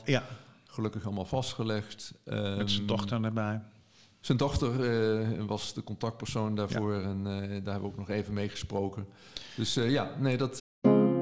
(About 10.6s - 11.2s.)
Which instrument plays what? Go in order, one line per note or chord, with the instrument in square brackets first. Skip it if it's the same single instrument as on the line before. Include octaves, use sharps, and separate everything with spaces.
[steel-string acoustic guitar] C#3 F3 C4 F4 [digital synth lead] G#3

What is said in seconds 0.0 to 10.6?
Ja, Gelukkig allemaal vastgelegd. met zijn Ehm, dochter erbij. zijn dochter eh, was de contactpersoon daarvoor en eh, daar hebben we ook nog even mee gesproken. Dus eh, ja, nee, dat